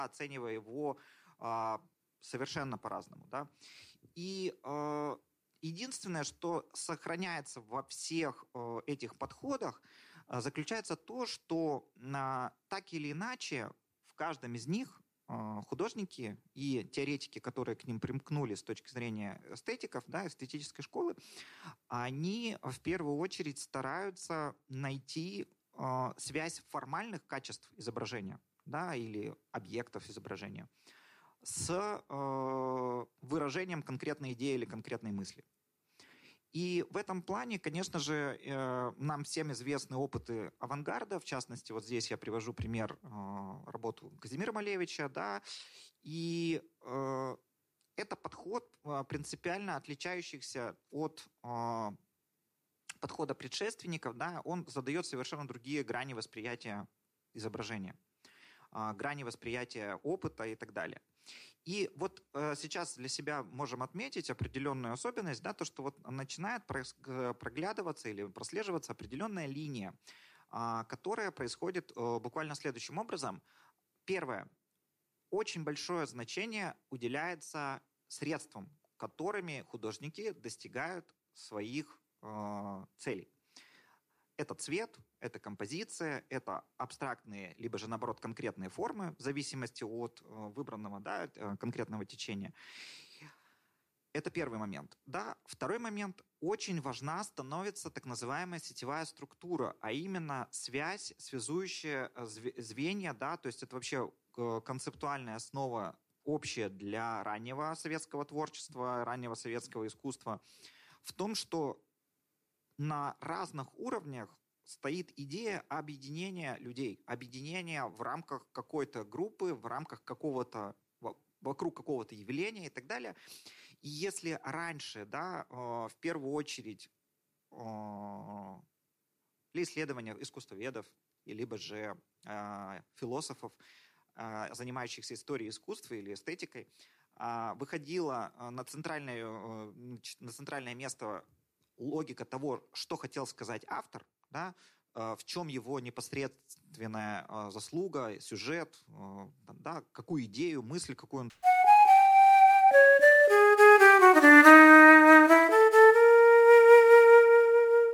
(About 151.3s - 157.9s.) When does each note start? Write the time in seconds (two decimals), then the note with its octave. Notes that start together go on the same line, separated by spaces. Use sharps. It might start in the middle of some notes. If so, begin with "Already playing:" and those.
151.44 F#5
151.66 G#5
151.86 G5
152.72 C#5
153.00 D5
153.29 G#4
153.57 G#4
153.79 G4
154.00 F#4
154.14 D#4
154.21 D4
154.44 D#4
155.28 E4
155.50 A4
155.71 A4
155.93 A#4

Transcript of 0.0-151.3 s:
оценивая его совершенно по-разному, да. И э, единственное, что сохраняется во всех э, этих подходах, э, заключается то, что э, так или иначе в каждом из них э, художники и теоретики, которые к ним примкнули с точки зрения эстетиков, да, эстетической школы, они в первую очередь стараются найти э, связь формальных качеств изображения да, или объектов изображения с э, выражением конкретной идеи или конкретной мысли. И в этом плане, конечно же, э, нам всем известны опыты авангарда. В частности, вот здесь я привожу пример э, работу Казимира Малевича. Да, и э, это подход э, принципиально отличающийся от э, подхода предшественников, да, он задает совершенно другие грани восприятия изображения, а, грани восприятия опыта и так далее. И вот э, сейчас для себя можем отметить определенную особенность, да, то, что вот начинает проглядываться или прослеживаться определенная линия, э, которая происходит э, буквально следующим образом. Первое. Очень большое значение уделяется средствам, которыми художники достигают своих э, целей. Это цвет, это композиция, это абстрактные, либо же, наоборот, конкретные формы, в зависимости от э, выбранного да, э, конкретного течения. Это первый момент. Да, второй момент. Очень важна становится так называемая сетевая структура, а именно связь, связующая э, звенья, да, то есть это вообще концептуальная основа общая для раннего советского творчества, раннего советского искусства, в том, что на разных уровнях стоит идея объединения людей, объединения в рамках какой-то группы, в рамках какого-то вокруг какого-то явления и так далее. И если раньше, да, э, в первую очередь э, для исследования искусствоведов, либо же э, философов, занимающихся историей искусства или эстетикой, выходила на центральное, на центральное место логика того, что хотел сказать автор, да, э, в чем его непосредственная э, заслуга, сюжет, э, да, какую идею, мысль, какую он